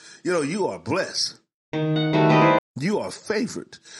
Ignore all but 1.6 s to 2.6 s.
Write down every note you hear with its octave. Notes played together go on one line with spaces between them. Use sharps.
D#3
F#5
D#3 G3 A3 F#4
G4 B4 D5 D#5
E4 C5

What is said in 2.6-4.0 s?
You are favored.